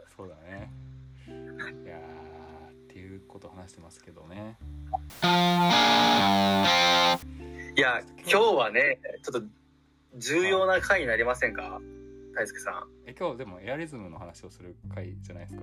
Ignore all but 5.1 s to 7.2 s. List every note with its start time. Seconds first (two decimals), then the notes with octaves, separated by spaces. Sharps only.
5.24 F3
5.70 A#3 D4 G#4
6.17 G2
6.64 F3 C4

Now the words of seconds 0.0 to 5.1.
そうだね。いやーっていうことを話してますけどね。